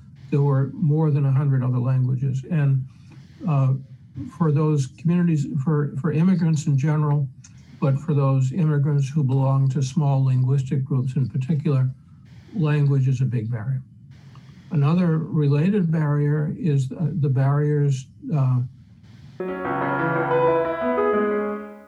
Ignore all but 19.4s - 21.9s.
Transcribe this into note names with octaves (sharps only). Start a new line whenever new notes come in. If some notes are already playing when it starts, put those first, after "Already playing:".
Already playing: F#3
C#4
C#2
C#3
E3
C#2
B4
E4
E4
B3
G#4
G#3
C#4